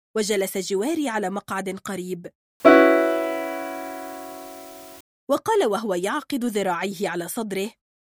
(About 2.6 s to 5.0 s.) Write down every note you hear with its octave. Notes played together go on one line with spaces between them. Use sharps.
C#4 E4 F#4 B4